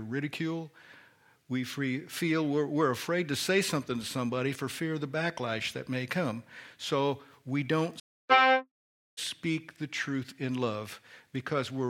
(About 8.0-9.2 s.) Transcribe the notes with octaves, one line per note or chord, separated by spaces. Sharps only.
C4